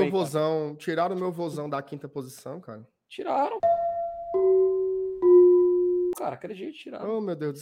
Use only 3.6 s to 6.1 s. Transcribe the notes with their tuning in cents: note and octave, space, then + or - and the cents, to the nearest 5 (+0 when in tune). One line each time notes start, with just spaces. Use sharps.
F5 -45
F#4 +40
F4 +40